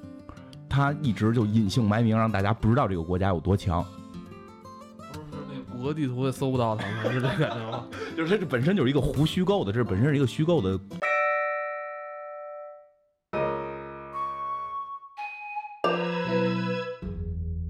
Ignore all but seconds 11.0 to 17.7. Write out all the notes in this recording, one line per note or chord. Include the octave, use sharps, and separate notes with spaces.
D5 F#5 E6 A#6 B6 D7
C#2 A#4 D#5
C#6
G#5
F3 B4 C5 D5 A#5 E6 G#6
B2 F#3 E4
F#1 E2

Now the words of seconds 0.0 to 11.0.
他一直就隐姓埋名，让大家不知道这个国家有多强。谷歌地图也搜不到它，是这感觉吗？就是这本身就是一个胡虚构的，这本身是一个虚构的